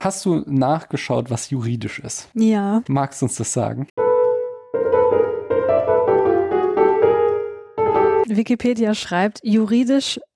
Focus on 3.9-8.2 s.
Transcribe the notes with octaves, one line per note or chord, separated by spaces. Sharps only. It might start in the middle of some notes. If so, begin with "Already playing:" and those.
A4 B4
A#4 C5
A#4
A4 B4
G#4 A#4
A#4 C5
D5 E5
A4 B4
G4 A4
F4 G4
F#4 G#4
G4 A4
G#4 A#4
A4
G#4
G4 A4